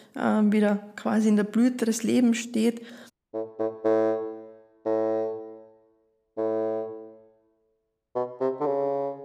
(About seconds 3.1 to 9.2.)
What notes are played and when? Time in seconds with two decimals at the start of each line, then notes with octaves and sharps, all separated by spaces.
3.34 A2
3.59 A2
3.85 A2
4.86 A2
6.38 A2
8.15 B2
8.40 C3
8.61 D3
8.66 C#3